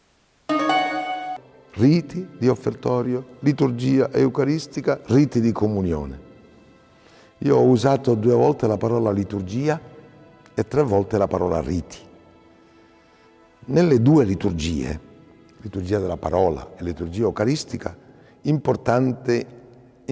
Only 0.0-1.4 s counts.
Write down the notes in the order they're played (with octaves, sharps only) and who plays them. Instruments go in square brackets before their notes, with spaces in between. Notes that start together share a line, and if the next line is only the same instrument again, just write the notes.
[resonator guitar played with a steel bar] D#4
C#5
F#5